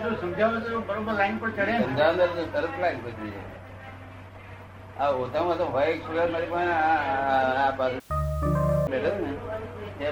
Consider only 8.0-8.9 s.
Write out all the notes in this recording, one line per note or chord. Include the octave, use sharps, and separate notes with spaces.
D2 D#5
D3 F3 D5
C5
D5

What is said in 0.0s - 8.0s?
તો સમજાવો તો બરોબર લાઈન પર ચડે. સમજાવનાર તો તરત લાઈન પર જાય આ ઓછામાં તો હોય એક છોકરા મારી પાસે આ- બાજુ